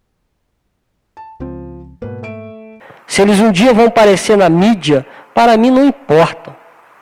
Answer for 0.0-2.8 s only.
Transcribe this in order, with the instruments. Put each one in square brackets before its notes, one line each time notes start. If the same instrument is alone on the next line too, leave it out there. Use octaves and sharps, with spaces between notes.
[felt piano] A5
[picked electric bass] C#2 C4 [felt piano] F3
[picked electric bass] G#2 A#3 [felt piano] B2 B4
[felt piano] A3 E5 D7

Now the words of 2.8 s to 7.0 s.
se eles um dia vão aparecer na mídia, para mim não importa.